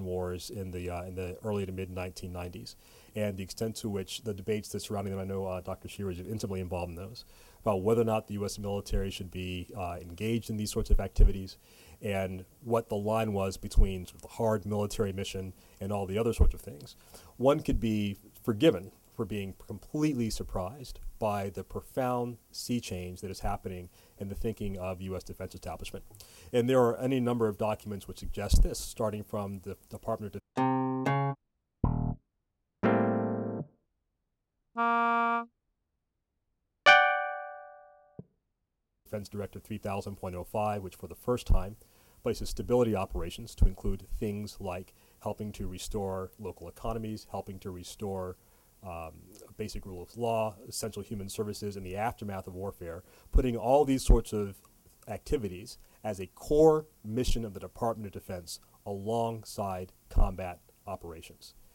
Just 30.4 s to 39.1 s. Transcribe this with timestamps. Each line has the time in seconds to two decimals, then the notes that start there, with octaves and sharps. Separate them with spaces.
30.57 C3
31.06 C#3
31.83 D#1
32.83 A2 G3 A3 A#3 C4
34.77 A#3
36.86 D5 F#5 G5